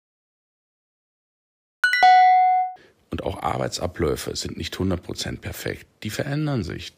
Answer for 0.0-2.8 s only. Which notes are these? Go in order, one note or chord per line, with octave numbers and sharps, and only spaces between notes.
F#6
B6
F#5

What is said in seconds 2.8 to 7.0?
Und auch Arbeitsabläufe sind nicht 100% perfekt. Die verändern sich.